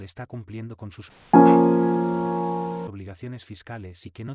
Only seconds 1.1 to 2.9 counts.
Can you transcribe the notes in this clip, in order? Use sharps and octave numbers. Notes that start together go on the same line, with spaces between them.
F3 A#3 C#4 G#5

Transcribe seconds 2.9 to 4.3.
obligaciones fiscales y que no